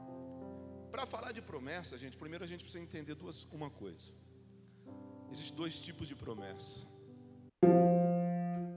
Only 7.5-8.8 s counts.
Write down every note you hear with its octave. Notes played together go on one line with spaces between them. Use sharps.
F3